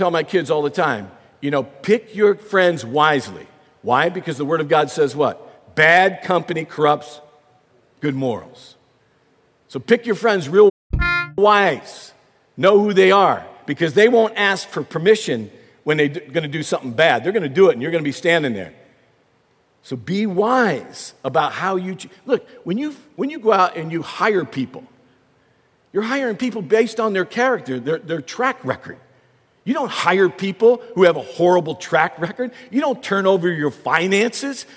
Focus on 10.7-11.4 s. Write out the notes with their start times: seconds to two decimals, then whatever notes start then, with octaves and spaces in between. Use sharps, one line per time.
10.93 C3
10.99 D3 F4